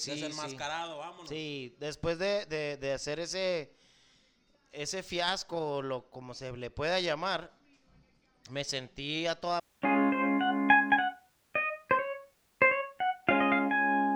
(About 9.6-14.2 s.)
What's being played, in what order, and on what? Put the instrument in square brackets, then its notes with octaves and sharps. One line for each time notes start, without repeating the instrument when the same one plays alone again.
[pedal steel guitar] G#3 C#4 F4 G#4
C5
F#5
G#5
G#5
F#5
D#5
C5
C#5
C5
C#5
F#5
G#3 C#4 F4 F5
D#5
F5
G#5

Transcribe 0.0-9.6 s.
sí, Desenmascarado, vámonos. Sí, después de, de- de hacer ese, ese fiasco, lo, como se le pueda llamar, me sentí a toda